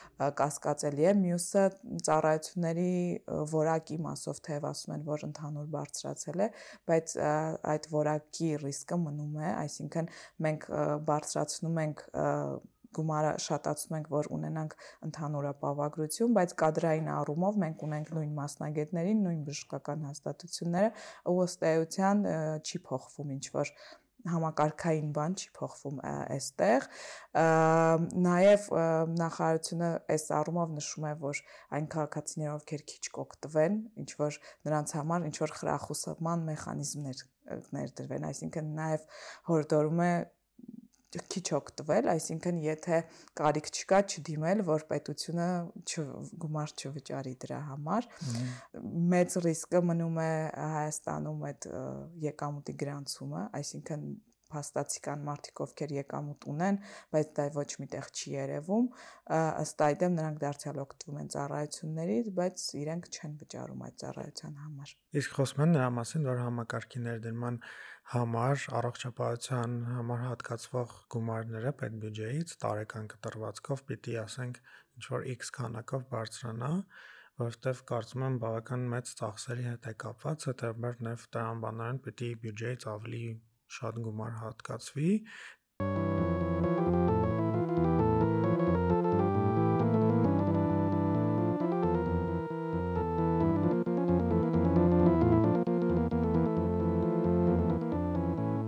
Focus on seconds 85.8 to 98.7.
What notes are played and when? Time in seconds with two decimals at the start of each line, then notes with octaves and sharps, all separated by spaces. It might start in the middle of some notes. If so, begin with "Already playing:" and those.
Already playing: G2 C#5
85.96 E3
86.18 F2
86.41 E3
86.64 F3 C#5
86.78 G4
86.86 F2
86.93 G4
87.08 A2 A4
87.23 C#5
87.31 E3
87.39 E4
87.54 E3 F4
87.69 F4
87.77 E2
87.84 G4
87.99 A2 A4
88.21 E3 A#4
88.44 F3 C#5
88.59 C#5
88.67 F2
88.75 A#4
88.90 F3 A4
89.04 A4
89.12 G2
89.19 G4
89.35 A2
89.57 E3
89.79 A2 A#3
89.94 A3
90.02 E3
90.10 A#3
90.24 G2 C#4
90.39 D4
90.47 E3
90.55 D4
90.70 G2
90.92 E3
91.15 A2
91.38 F3
91.60 F3 E4
91.72 G4
91.83 E2 A4
91.95 A#4
92.06 F2
92.28 E3
92.50 E3
92.73 F2
92.96 E2 A4
93.18 E3
93.40 G2 E4
93.56 D4
93.63 F3
93.71 A#3
93.86 F3 A#3
93.97 C#4
94.08 F2 C#4
94.20 A#3
94.31 E3 A3
94.43 A#3
94.53 F2 A#3
94.65 C#4
94.76 F3 D4
94.92 D4
95.00 E2
95.06 E4
95.21 A2 F4
95.32 E4
95.44 F3 D4
95.55 A#3
95.67 F3 A#3
95.82 A#3
95.90 E2
95.97 A#3
96.11 E2 A#3
96.23 A3
96.34 E3 A#3
96.46 A3
96.57 F2
96.80 E3
97.03 F3
97.24 F2
97.47 E2 A#3
97.59 A3
97.70 E3 A#3
97.81 A#3
97.92 F2 D4
98.15 E3 C#4
98.38 A2 C#4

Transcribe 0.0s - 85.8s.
կասկածելի է։ Մյուսը ծառայությունների որակի մասով թեև ասում են, որ ընդհանուր բարձրացել է, բայց այդ որակի ռիսկը մնում է, այսինքն մենք բարձրացնում ենք գումարը շատացնում ենք, որ ունենանք ընդհանուր ապահովագրություն, բայց կադրային առումով մենք ունենք նույն մասնագետներին, նույն բժշկական հաստատությունները, ըստ էության չի փոխվում ինչ որ համակարգային բան չի փոխվում այստեղ նաև նախարարությունը այս առումով նշում է որ այն քաղաքացիներով ովքեր քիչ կօգտվեն ինչ որ նրանց համար ինչ որ խրախուսման մեխանիզմներ ներդրվեն այսինքն նաև հորդորում է քիչ օգտվել, այսինքն եթե կարիք չկա չդիմել, որ պետությունը գումար չվճարի դրա համար։ Մեծ ռիսկը մնում է Հայաստանում այդ եկամուտի գրանցումը, այսինքն փաստացի կան մարդիկ, ովքեր եկամուտ ունեն, բայց դա ոչ միտեղ չի երևում, ըստ այդմ նրանք դարձյալ օգտվում են ծառայություններից, բայց իրենք չեն վճարում այդ ծառայության համար։ Իսկ խոսում են նրա մասին, որ համակարգի ներդրման համար առողջապահության համար հատկացվող գումարները պետբյուջեից տարեկան կտրվածքով պիտի ասենք ինչ որ X քանակով բարձրանա, որովհետև կարծում եմ բավական մեծ ծախսերի հետ է կապված, հետեւաբար նաև տրամաբանորեն պիտի բյուջեից ավելի շատ գումար հատկացվի,